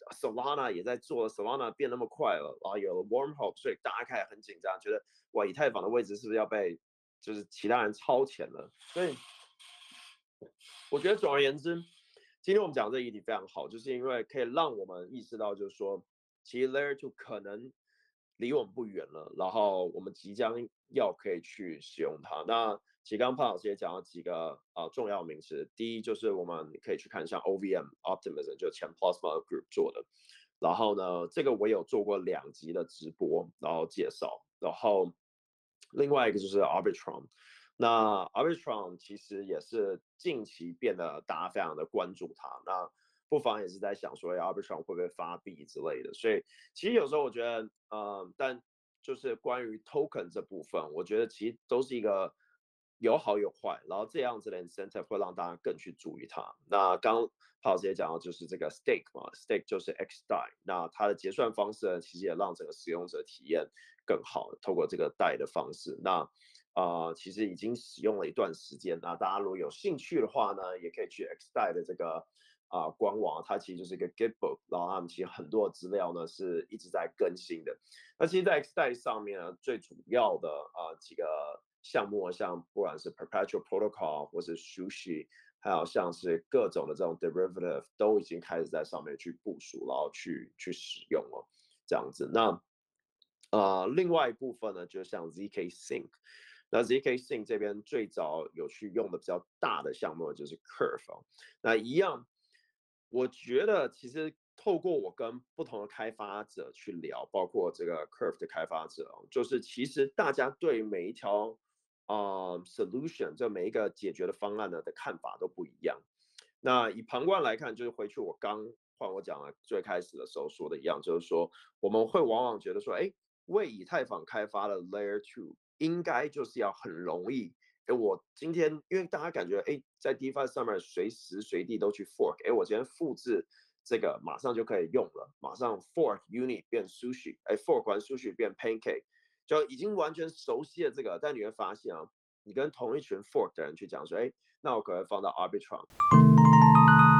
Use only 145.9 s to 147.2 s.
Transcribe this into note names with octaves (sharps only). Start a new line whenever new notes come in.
D6
C3 D#3 A3 C6
A#5
C6
A#5
A5
D#6
F#6
D#6